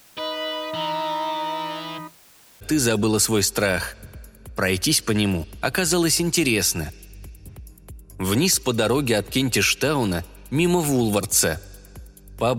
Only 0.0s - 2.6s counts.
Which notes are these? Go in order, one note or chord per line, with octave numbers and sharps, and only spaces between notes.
D#4 B4 D#5 B5
E3 A#5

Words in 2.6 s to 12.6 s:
ты забыла свой страх. Пройтись по нему оказалось интересно. Вниз по дороге от Кентиштауна, мимо Вулвардса. Паб